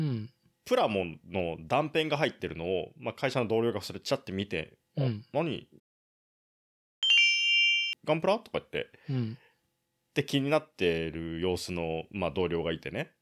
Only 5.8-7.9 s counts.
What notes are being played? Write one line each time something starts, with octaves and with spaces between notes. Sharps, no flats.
G7
F7
D7